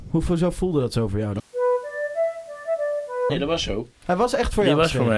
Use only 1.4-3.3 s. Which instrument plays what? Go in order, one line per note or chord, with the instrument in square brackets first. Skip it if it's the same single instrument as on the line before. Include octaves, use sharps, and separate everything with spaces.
[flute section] B4
D5
E5
D5
E5
D5
B4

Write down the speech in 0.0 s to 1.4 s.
Hoeveel zo voelde dat zo voor jou dan?